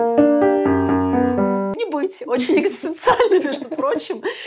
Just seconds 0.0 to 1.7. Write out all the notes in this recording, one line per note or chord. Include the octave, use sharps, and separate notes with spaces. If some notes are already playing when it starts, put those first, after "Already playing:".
Already playing: A#3
D4
G4
F#2
F#2
B3
G3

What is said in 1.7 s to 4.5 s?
не быть. Очень экзистенциально, между прочим.